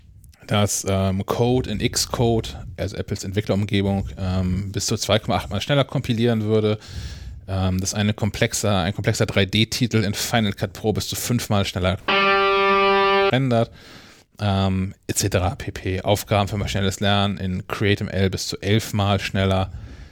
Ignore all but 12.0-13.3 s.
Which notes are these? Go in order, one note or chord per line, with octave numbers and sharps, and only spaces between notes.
G3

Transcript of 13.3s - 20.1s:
rendert, ähm, etc. pp. Aufgaben für maschinelles Lernen in CreateML bis zu elfmal schneller,